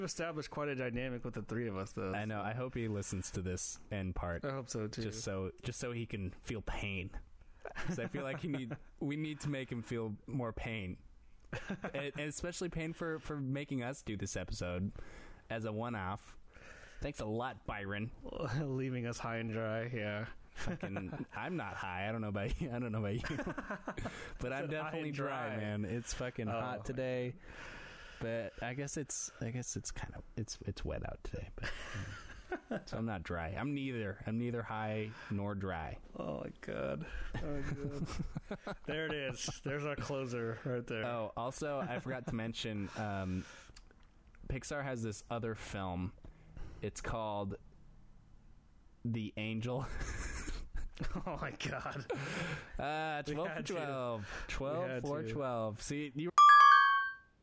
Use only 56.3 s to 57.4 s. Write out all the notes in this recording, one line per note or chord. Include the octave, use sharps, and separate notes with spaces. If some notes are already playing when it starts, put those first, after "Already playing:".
D6
G#6
C#6
G6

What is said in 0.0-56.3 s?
established quite a dynamic with the three of us though. I know. so- I hope he listens to this end part. I hope so too. just so just so he can feel pain. 'Cause I feel like he need we need to make him feel more pain, and, and especially pain for for making us do this episode as a one off. Thanks a lot, Byron. leaving us high and dry. Yeah. Fucking, I'm not high. I don't know about you. I don't know about you, but I'm definitely dry, dry. man. It's fucking Oh. hot today, but I guess it's I guess it's kind of it's it's wet out today, but. so I'm not dry. I'm neither. I'm neither high nor dry. Oh my god. Oh god. there it is. There's our closer right there. Oh, also, I forgot to mention um, Pixar has this other film. It's called The Angel. Oh my god. Uh, 12 for had to. 12. 12 for 12. See, you